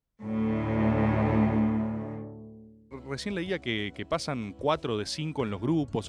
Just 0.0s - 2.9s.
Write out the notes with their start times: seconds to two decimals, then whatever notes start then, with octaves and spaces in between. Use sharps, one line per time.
0.24 D2 A2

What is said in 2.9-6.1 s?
recién leía que, que pasan 4 de 5 en los grupos.